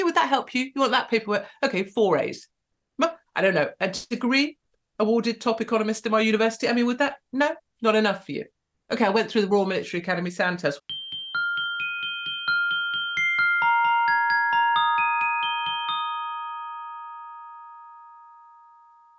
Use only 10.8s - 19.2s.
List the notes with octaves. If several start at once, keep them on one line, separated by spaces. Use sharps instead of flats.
G7
G7
F6
G7
D#7
G7
G7
F6
G7
G7
C7
F6
A#5
A#5
G#6
G#6
A#5
D#6
D#7
D#7
G7
G7
D#6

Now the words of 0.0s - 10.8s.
Would that help you? You want that paperwork? Okay, four A's. I don't know. A degree awarded top economist in my university. I mean, would that? No, not enough for you. Okay, I went through the Royal Military Academy Sandhurst.